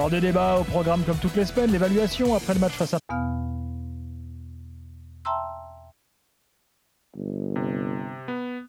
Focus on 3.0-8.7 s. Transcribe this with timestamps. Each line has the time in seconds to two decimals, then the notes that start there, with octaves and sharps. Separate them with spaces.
3.09 E2 B2 B3 F5 F6
5.25 E5 G5 A5 A#5 C6 E6
7.15 G1
7.56 C3
8.28 B3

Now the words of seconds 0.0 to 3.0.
Alors, des débats au programme comme toutes les semaines, l'évaluation après le match face à